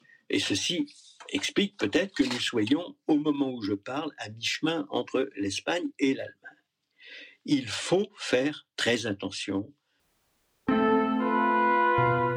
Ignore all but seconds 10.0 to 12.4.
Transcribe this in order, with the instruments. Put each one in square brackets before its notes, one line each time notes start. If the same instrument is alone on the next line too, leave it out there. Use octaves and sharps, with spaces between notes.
[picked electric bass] A3 C4 [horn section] A4
[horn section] F4 B4
[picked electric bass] B2